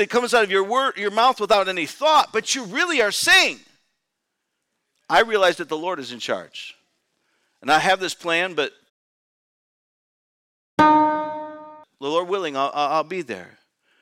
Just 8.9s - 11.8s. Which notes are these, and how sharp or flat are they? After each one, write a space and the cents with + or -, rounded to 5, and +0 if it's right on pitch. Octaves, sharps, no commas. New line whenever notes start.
D#4 -30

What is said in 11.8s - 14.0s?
the Lord willing, I'll, I'll be there.